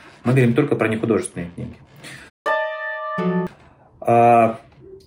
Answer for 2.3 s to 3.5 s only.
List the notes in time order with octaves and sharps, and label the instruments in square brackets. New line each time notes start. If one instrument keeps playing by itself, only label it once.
[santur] D5 D#5 A5
[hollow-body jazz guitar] F3 F#3 A4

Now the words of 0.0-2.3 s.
Мы говорим только про нехудожественные книги.